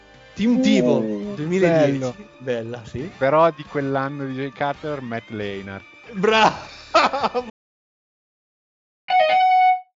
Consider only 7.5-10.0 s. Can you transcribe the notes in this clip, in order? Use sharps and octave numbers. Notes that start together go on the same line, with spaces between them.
F#5
D#5
F#5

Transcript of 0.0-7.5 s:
Team Uh, Tivo, 2010. bello. Bella, sì. Però di quell'anno di Jay Cutler, Matt Leinart. Bravo!